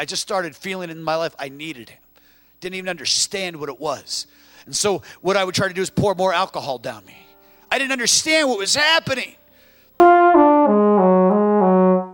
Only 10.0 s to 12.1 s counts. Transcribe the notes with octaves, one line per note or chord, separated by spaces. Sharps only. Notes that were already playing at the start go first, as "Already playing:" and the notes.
Already playing: F4
D4
G#3
F#3
G#3
F#3